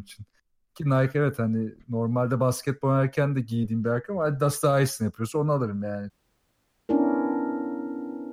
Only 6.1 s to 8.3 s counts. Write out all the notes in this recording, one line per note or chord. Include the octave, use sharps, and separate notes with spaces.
B3 C#4 D4 E4 A#4